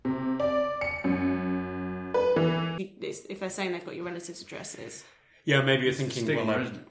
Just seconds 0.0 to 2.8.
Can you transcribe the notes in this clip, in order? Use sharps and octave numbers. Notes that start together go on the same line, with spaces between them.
C3
D5
C#7
F#2
B4
E3